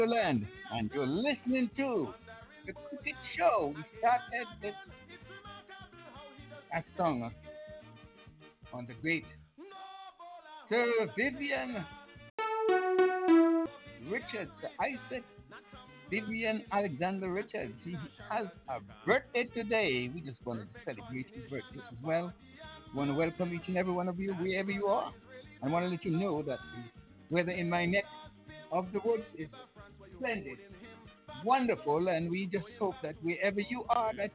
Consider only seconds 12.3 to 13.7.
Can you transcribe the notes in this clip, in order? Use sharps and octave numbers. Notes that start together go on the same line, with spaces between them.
A4
F#4
F#4
E4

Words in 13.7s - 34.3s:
Richards, Sir Isaac Vivian Alexander Richards. He has a birthday today. We just wanted to celebrate his birthday as well. We want to welcome each and every one of you wherever you are. I want to let you know that the weather in my neck of the woods is splendid, wonderful, and we just hope that wherever you are, that